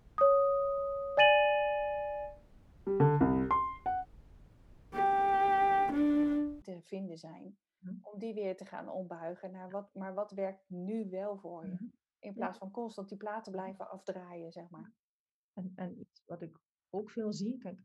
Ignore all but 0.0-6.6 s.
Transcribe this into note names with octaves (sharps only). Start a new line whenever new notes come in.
C#5 D#6
D5 G#5 A6 D#7 F#7
G3
D3
C2
C6
F#5
G4
D4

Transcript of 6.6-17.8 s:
te vinden zijn. Mhm. Om die weer te gaan ombuigen naar wat, maar wat werkt nu wel voor je? Mhm. In plaats van constant die platen blijven afdraaien, zeg maar. En, en iets wat ik ook veel zie, kijk,